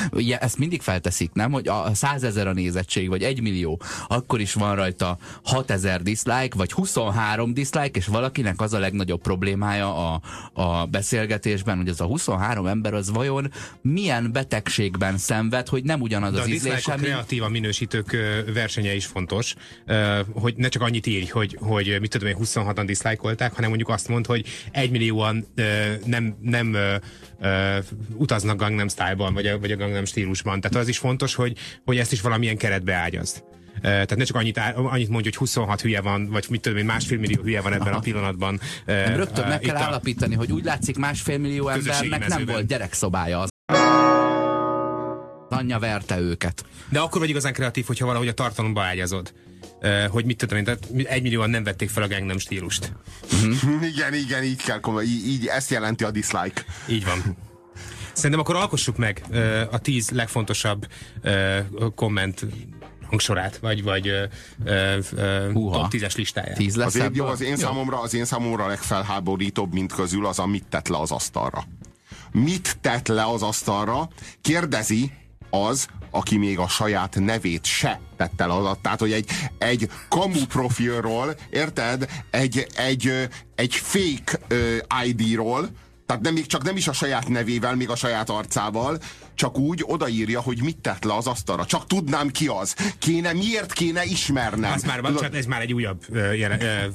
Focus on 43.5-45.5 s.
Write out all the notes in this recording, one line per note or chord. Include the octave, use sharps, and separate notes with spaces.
D#2 B2 C#5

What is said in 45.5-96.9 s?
anyja verte őket. De akkor vagy igazán kreatív, hogyha valahogy a tartalomba ágyazod. hogy mit tudom én, tehát egymillióan nem vették fel a Gangnam stílust. Uh-huh. igen, igen, így kell, így, így ezt jelenti a dislike. Így van. Szerintem akkor alkossuk meg uh, a tíz legfontosabb uh, komment hangsorát, vagy, vagy uh, uh, top 10-es listáját. Tíz lesz az, én, jó, az, én számomra, az én számomra legfelháborítóbb, mint közül az a mit tett le az asztalra. Mit tett le az asztalra? Kérdezi az, aki még a saját nevét se tette le az Tehát, hogy egy, egy kamu profilról, érted? Egy, egy, egy fake ID-ról, tehát nem, még csak nem is a saját nevével, még a saját arcával, csak úgy odaírja, hogy mit tett le az asztalra. Csak tudnám ki az. Kéne, miért kéne ismernem. Ez már, Tudod, ez már egy újabb jele, uh,